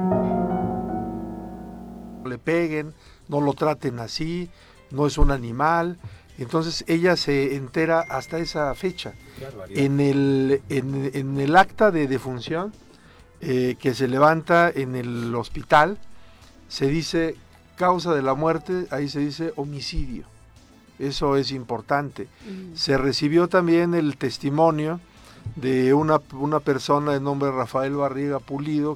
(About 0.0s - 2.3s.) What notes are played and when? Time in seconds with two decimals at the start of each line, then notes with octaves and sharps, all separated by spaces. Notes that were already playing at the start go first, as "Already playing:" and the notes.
Already playing: F#3
0.11 A#1 D#5
0.31 F5
0.37 F3
0.50 F#5
0.63 A#1
0.69 F#5
0.89 A2 F#5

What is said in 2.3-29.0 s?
le peguen, no lo traten así, no es un animal. Entonces ella se entera hasta esa fecha. En el, en, en el acta de defunción eh, que se levanta en el hospital, se dice causa de la muerte, ahí se dice homicidio. Eso es importante. Se recibió también el testimonio de una, una persona de nombre Rafael Barriga Pulido,